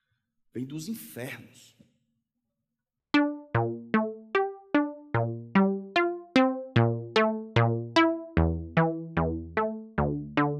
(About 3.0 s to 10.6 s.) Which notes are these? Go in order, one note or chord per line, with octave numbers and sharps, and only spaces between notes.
D4
A#2
A3
G4
D4
A#2
G3
F4
C4
A#2
A3
A#2
E4
E2
E3
E2
A3
D2
D3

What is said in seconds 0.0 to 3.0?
vem dos infernos.